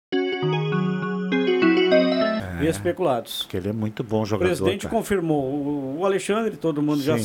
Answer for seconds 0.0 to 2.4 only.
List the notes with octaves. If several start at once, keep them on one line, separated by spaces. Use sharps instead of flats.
C#4 F#4
F#4
D#3
G#4
F#3
F#3
C4 G#4
F#4
F#3 E4
F#4
C4 D#5
E5
A3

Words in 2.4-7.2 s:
É. especulados. Que ele é muito bom O jogador. presidente cara. confirmou. O, o Alexandre, todo mundo já Sim.